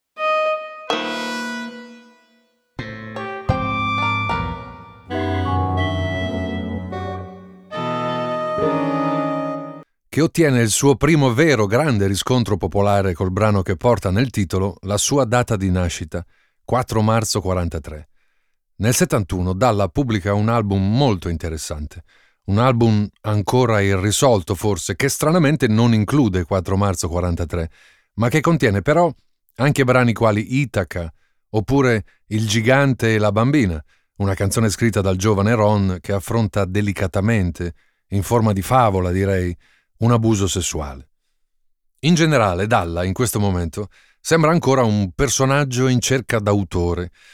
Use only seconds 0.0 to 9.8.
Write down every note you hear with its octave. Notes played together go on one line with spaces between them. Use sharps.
D#5
D#3 F3 A#3 B4 E5
A2 C5
G4 C#5
G#2 F3 C4 C5 G5 D6
D4 A#4
A#1 E2 G2 A#4 B4 C#5
F#2 B3 D#4 G4 E5 B5 C6 G#6
F2 A#2 D#3 F#5 G#5 C#6
D4 E5 B6 G7
F2 A3 B3
F#4 G4 C#5 D5
B2 E3 A4 D#5
D#3 E3 C#4 D4 G#4 A#4